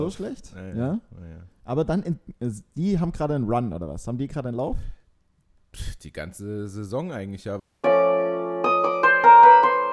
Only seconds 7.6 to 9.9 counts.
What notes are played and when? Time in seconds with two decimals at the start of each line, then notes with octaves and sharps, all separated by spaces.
7.84 F3 A3 C#4 D5 D6
8.64 D#5 D#6
8.84 D5 D6
9.03 C5 C6
9.24 A#4 A#5
9.43 B4 B5
9.63 C5 C6